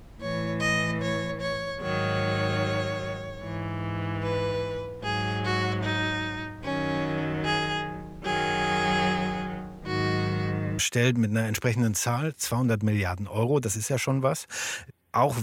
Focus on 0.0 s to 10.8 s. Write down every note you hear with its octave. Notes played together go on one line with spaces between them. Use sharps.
A2 E3 C#5
D#5
C#5
C#5
G#2 D#3 F#3 C#5
G#2 E3
B4
G#2 F#3 G#4
F#4
D#4
F#2 D#3 F#3 C#4
G#4
F#2 D#3 F#3 G#4
G#2 D#3 F#3 F#4